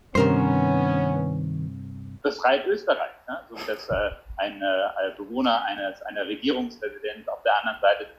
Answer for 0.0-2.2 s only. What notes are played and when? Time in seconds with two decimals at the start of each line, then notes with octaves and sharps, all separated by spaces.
0.15 G2 C3 D#3 B3 C#4 A#4 C5